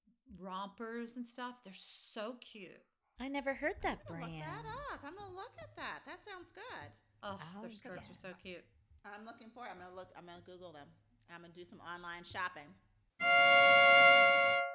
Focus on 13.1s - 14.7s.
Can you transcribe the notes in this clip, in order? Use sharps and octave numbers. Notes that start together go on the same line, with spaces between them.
C#5 F5